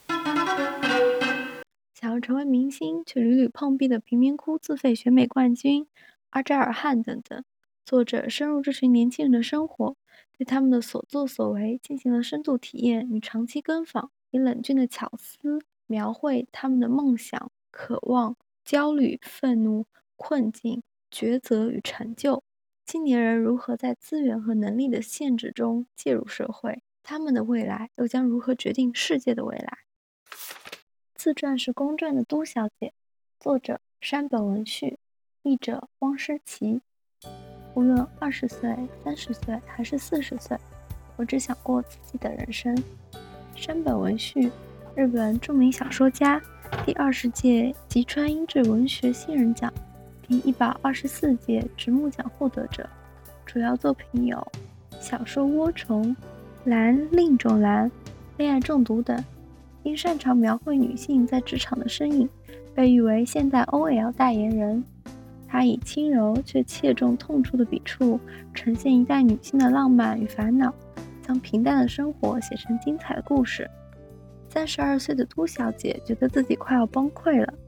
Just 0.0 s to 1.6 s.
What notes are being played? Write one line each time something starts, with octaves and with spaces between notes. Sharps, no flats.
E4
D4
E4
F#4
C#4
B3
A#3
B3